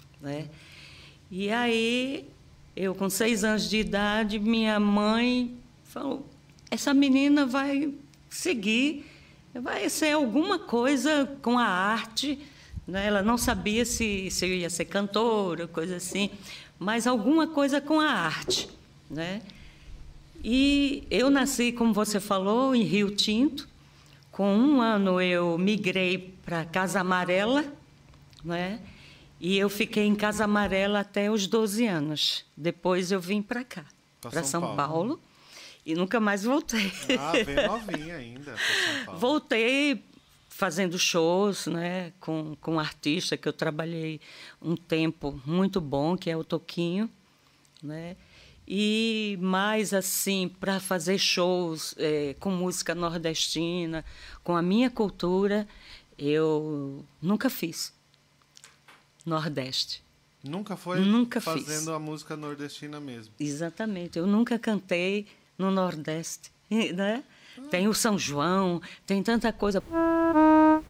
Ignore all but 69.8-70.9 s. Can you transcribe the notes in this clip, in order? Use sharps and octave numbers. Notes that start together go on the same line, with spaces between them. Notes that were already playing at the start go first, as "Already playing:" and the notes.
E4
D#4